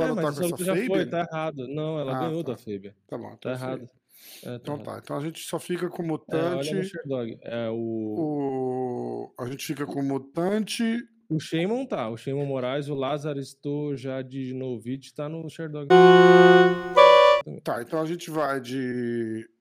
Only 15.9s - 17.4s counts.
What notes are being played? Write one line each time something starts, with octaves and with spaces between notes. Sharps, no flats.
F3 F#4
B4 C#5 D5